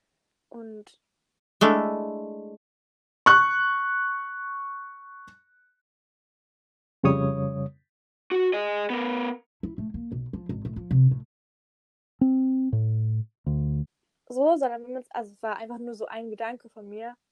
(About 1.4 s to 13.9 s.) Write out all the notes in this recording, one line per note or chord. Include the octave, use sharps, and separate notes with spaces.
G#3 A3 D4 E4
C#6 F#6
F2 C#3 G3 C#5 D#6
F#4
G#4 D#5
B3 A#4
E4
A3
A#3
B1
F3
G#1
A2
F3
C3
A2
C4
A2
D2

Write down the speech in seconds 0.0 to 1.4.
und